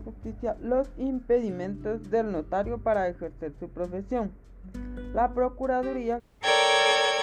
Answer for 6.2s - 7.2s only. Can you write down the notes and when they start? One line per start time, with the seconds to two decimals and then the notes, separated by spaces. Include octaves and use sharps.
6.44 A4 A#4 C#5 D5 G5 G#6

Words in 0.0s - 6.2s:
Justicia los impedimentos del notario para ejercer su profesión. La Procuraduría